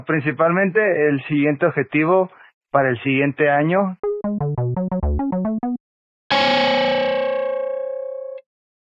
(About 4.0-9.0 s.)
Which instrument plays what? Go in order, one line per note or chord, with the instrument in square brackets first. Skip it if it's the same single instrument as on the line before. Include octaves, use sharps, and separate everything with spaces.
[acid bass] G#4
G#3
D3
B2
F#3
F#3
D2
C#4
F#3
A3
B3
[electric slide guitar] C5 C#5 G#5